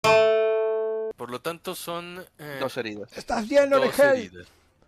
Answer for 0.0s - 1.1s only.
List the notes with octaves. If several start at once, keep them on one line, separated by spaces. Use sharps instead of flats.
A3